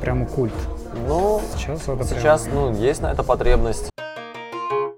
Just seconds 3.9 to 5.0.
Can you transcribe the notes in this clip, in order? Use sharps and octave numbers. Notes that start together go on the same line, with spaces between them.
D#4
A#3
A#3
F4
C#3